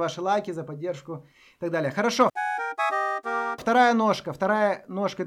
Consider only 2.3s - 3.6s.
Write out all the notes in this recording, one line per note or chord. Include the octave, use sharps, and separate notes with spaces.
F#5 G#5
A#4 G5
E5 G#5 C#6 D#6
G4 D#5
A#3 G4 A#4